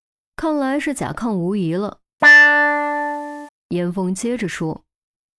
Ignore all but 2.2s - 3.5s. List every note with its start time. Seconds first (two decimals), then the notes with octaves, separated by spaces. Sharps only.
2.22 D4